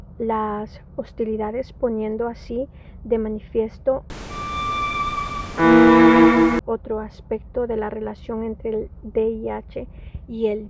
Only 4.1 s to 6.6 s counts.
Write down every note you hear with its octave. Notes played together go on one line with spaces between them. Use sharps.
D6
E3 A#3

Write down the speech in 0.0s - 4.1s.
las hostilidades poniendo así de manifiesto